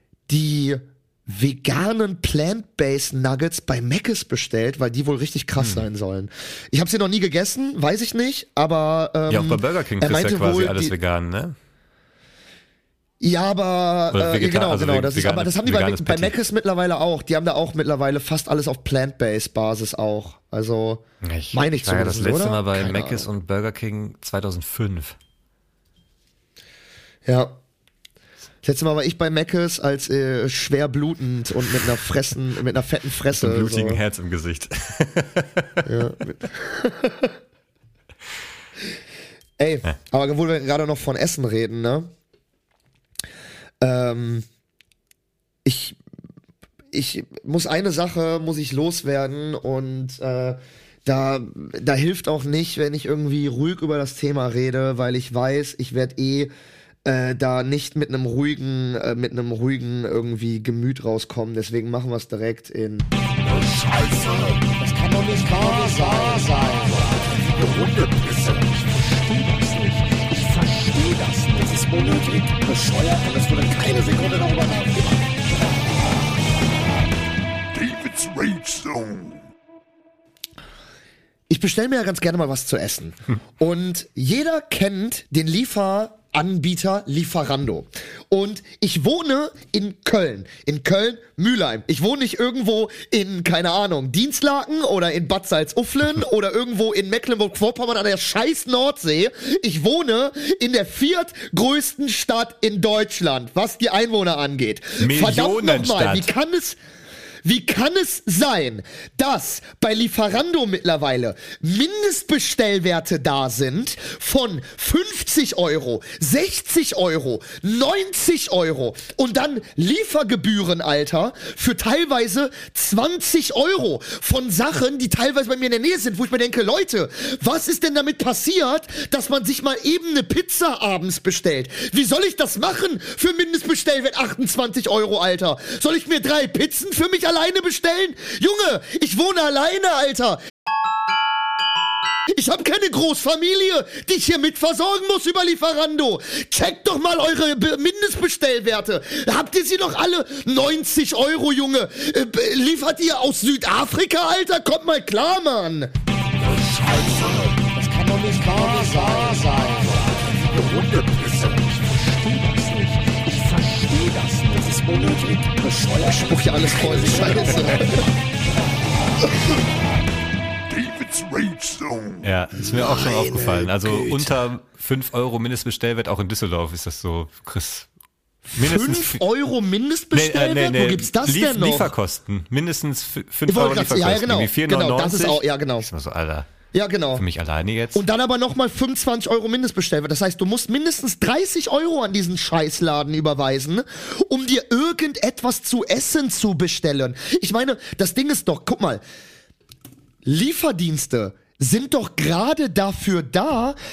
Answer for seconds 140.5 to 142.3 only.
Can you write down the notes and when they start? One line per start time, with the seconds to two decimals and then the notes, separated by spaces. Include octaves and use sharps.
140.67 G#5 A5 C#6 G#6
140.84 E6 E7
141.08 A5 F6 G#6 D7 D#7 F#7
141.59 G#6 D#7 F#7 G7
141.76 B5 E7
142.03 E6 F6 G6 B6 F7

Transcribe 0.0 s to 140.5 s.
die veganen Plant-Based Nuggets bei Mc's bestellt, weil die wohl richtig Hm. krass sein sollen. Ich habe sie noch nie gegessen, weiß ich nicht, aber ähm, Ja, auch bei Burger King er ist ja quasi alles die, vegan, ne? Ja, aber äh, genau, also genau. Das ist, vegane- aber das haben die bei, bei. Mc's mittlerweile auch. Die haben da auch mittlerweile fast alles auf Plant-Based Basis auch. Also meine ich war ja das zumindest, letzte oder? Mal bei Keine Mc's und Burger King 2005. Ja. Das letzte Mal war ich bei Meckes als äh, schwer blutend und mit einer fressen, mit einer fetten Fresse. Ein blutigen so. Herz im Gesicht. Ja, mit Ey, aber wo wir gerade noch von Essen reden, ne? Ähm, ich, ich muss eine Sache, muss ich loswerden und äh, da, da hilft auch nicht, wenn ich irgendwie ruhig über das Thema rede, weil ich weiß, ich werde eh äh, da nicht mit einem ruhigen, äh, mit einem ruhigen irgendwie Gemüt rauskommen. Deswegen machen wir es direkt in. Scheiße, das kann doch nicht wahr sein. Hundepisse. Ich verstehe das nicht. Ich verstehe das nicht. Das ist unnötig, bescheuert und es wurde keine Sekunde darüber nachgedacht. David's Rage Zone. Ich bestelle mir ja ganz gerne mal was zu essen. Und jeder kennt den Lieferanbieter Lieferando. Und ich wohne in Köln. In Köln-Mühlheim. Ich wohne nicht irgendwo in, keine Ahnung, Dienstlaken oder in Bad Salzuflen oder irgendwo in Mecklenburg-Vorpommern an der scheiß Nordsee. Ich wohne in der viertgrößten Stadt in Deutschland, was die Einwohner angeht. Verdammt nochmal, Millionenstadt. wie kann es... Wie kann es sein, dass bei Lieferando mittlerweile Mindestbestellwerte da sind von 50 Euro, 60 Euro, 90 Euro und dann Liefergebühren, Alter, für teilweise 20 Euro von Sachen, die teilweise bei mir in der Nähe sind, wo ich mir denke, Leute, was ist denn damit passiert, dass man sich mal eben eine Pizza abends bestellt? Wie soll ich das machen für Mindestbestellwert 28 Euro, Alter? Soll ich mir drei Pizzen für mich alleine bestellen? Junge, ich wohne alleine, Alter.